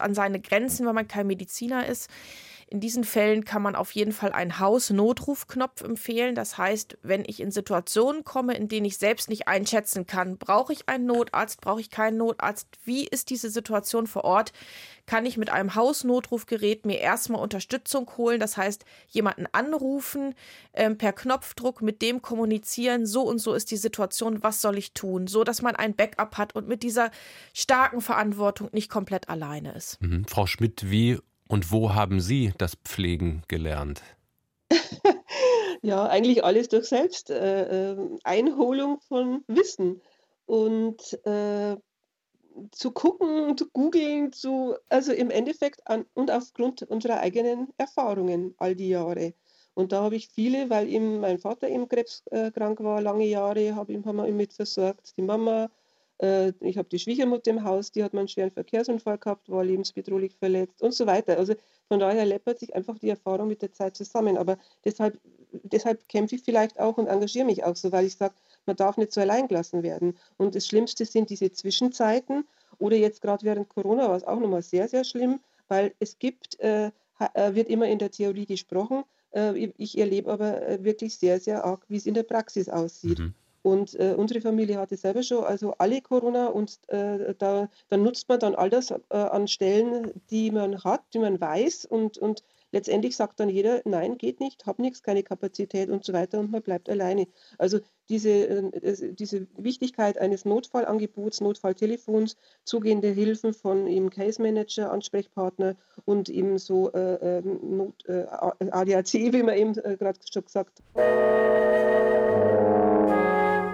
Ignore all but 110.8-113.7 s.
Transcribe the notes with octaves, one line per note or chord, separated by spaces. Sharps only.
B2 A3 D#5
G#2
F#3 G#4